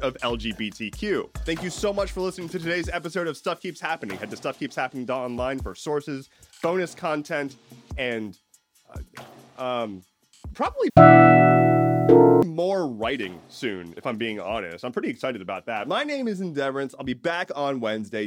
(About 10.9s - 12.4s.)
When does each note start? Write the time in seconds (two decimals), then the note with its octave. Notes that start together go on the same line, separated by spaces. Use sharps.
10.97 B2 E3 D4 D5 E5 F#5
12.09 C#4 D#4 F4 A4 A#4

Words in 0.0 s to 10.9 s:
of LGBTQ. Thank you so much for listening to today's episode of Stuff Keeps Happening. Head to stuffkeepshappening.online for sources, bonus content, and uh, um, probably